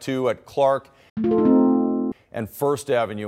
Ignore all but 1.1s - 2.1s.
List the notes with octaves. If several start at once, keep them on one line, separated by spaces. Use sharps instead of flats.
A3
F4
A4
D#4
C4